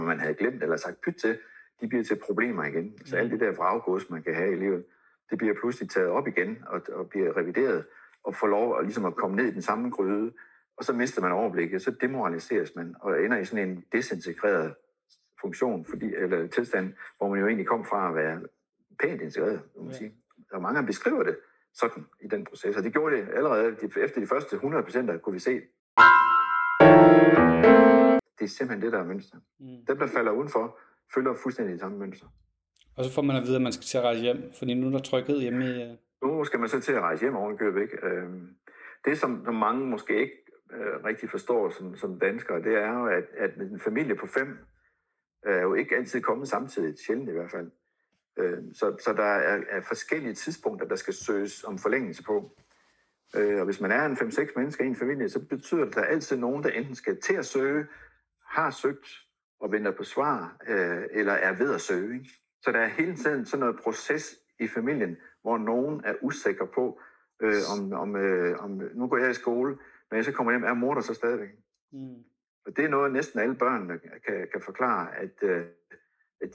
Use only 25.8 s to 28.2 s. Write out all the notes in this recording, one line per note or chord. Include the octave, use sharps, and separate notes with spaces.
B5 C6 E6 F6 G6
D#3 F3 E4 A4 A#4 C#5
E2
A3 A#3 C4